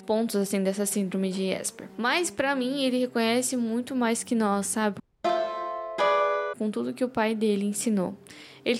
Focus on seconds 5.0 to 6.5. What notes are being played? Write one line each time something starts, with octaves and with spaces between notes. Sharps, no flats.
F4 A4 C5 E5
G#4 B4 D5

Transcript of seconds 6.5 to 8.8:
com tudo que o pai dele ensinou. Ele